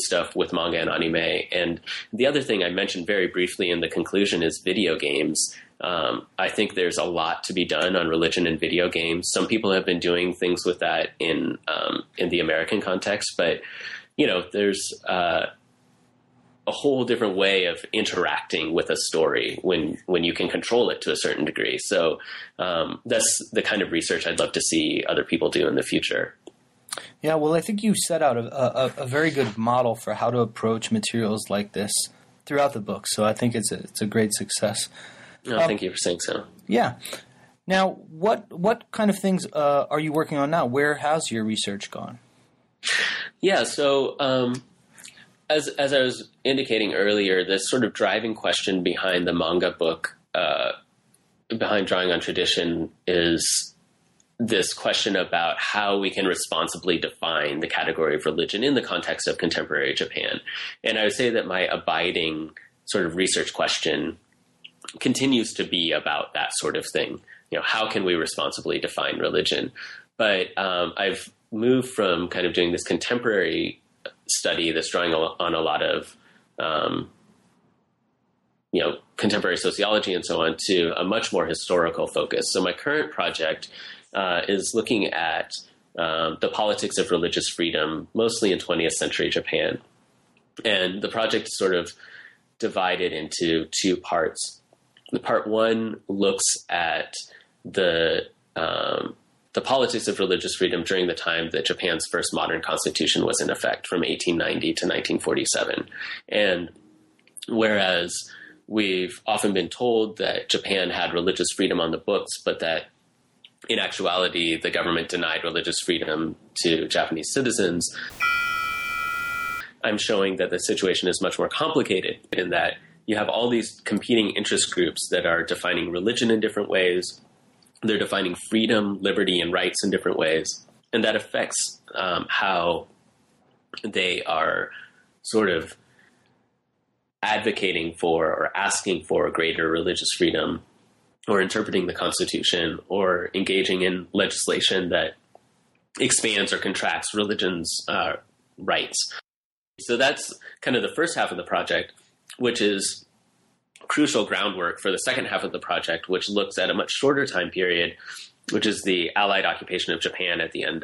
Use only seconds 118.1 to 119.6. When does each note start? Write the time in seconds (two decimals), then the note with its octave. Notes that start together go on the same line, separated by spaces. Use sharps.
118.20 E6 F6 B6 D7 D#7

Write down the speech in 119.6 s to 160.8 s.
I'm showing that the situation is much more complicated in that you have all these competing interest groups that are defining religion in different ways. They're defining freedom, liberty, and rights in different ways. And that affects um, how they are sort of advocating for or asking for greater religious freedom or interpreting the Constitution or engaging in legislation that expands or contracts religion's uh, rights. So that's kind of the first half of the project which is crucial groundwork for the second half of the project, which looks at a much shorter time period, which is the Allied occupation of Japan at the end